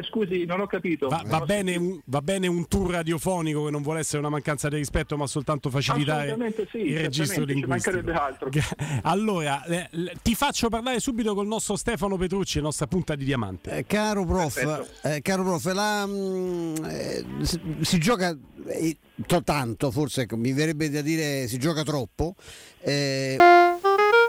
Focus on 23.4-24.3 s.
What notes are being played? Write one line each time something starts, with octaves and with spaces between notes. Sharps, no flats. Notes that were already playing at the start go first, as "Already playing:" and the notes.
Already playing: F4
G4
G#4
A#4